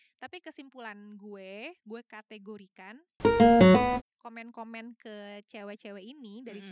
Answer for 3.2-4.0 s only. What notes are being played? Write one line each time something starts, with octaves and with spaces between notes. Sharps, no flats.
A#4
A#3
F#3
B3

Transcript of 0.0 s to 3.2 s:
Tapi kesimpulan gue, gue kategorikan